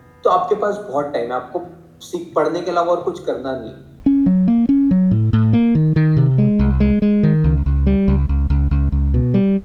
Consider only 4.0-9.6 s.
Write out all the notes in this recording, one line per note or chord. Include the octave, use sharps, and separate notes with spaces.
C#4
F#3
A#3
C#4
F#3
A2
A2
A#3
D#3
D#3
C3
G#3
C2
G#3
G#3
D#3
C#2
C#2
G3
C#2
C#2
C#2
C#2
C#2
B2
G3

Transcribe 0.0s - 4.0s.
तो आपके पास बहुत टाइम है। आपको सीख पढ़ने के अलावा और कुछ करना नहीं